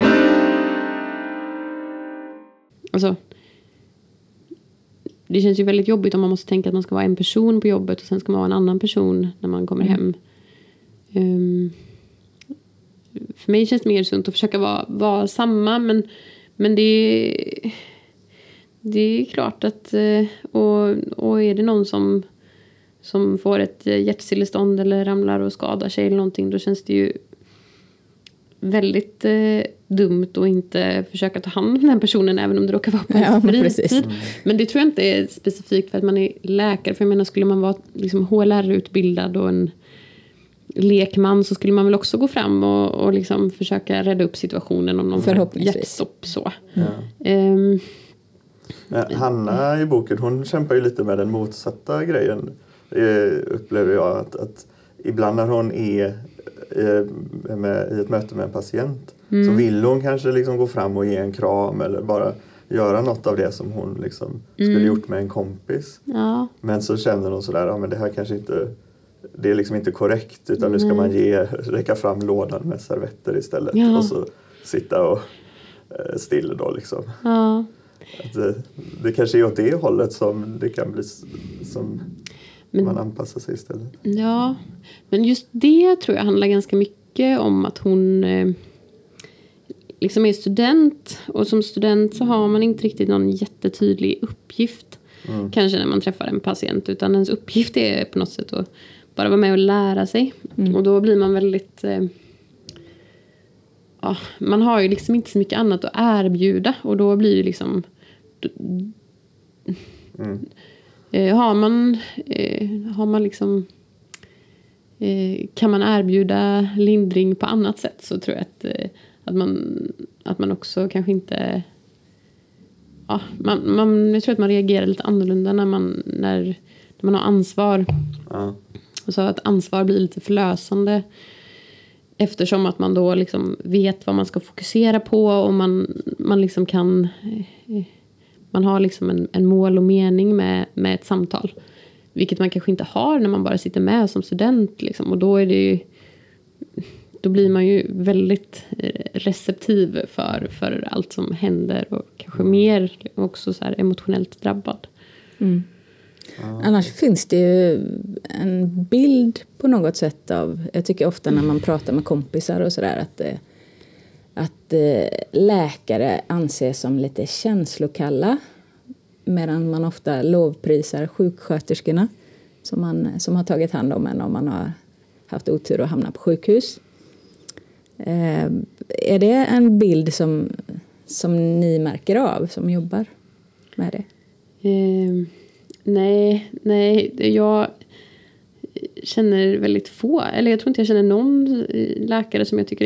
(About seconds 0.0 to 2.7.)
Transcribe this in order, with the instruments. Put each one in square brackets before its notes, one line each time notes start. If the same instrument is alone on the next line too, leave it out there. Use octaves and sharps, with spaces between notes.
[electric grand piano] G3 A3 C4 D4 D#4